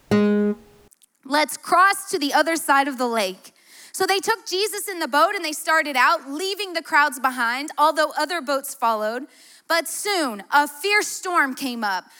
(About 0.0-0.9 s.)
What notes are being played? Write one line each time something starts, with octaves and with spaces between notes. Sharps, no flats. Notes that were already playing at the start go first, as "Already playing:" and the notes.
G#3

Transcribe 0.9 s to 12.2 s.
Let's cross to the other side of the lake. So they took Jesus in the boat and they started out, leaving the crowds behind, although other boats followed. But soon a fierce storm came up.